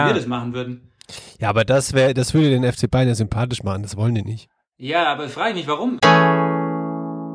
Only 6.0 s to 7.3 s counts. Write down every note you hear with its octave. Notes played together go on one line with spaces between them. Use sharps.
E3 A3 C#4 G#4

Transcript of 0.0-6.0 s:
wie wir das machen würden. Ja, aber das wäre, das würde den FC Bayern ja sympathisch machen, das wollen die nicht. Ja, aber frage ich mich, warum?